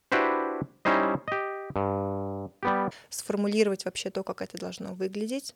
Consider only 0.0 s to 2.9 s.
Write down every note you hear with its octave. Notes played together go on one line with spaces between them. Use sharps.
D4 E4 F#4 G4 B4 C5
G3 C#4 D#4 E4 C5 D#5
G4 D#5
G2
G3 B3 G4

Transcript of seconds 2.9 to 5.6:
сформулировать вообще то, как это должно выглядеть.